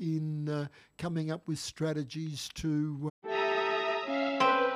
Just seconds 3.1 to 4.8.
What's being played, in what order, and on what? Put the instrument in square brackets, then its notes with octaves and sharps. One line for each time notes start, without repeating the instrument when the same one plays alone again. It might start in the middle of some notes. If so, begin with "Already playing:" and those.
[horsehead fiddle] G4 A4 [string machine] E5 A#5 D#6
[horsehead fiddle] C#4 [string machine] E5 F5
[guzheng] C4 [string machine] B4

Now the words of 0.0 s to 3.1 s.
in uh, coming up with strategies to